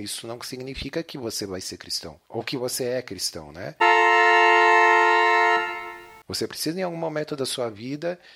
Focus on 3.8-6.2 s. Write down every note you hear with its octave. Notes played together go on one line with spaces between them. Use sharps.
F4 A4 A5 A#5